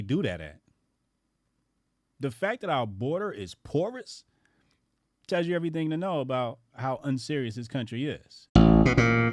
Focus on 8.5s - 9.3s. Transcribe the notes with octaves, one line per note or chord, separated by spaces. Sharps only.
A1
B2
A#2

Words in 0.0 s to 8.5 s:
do that at? The fact that our border is porous tells you everything to know about how unserious this country is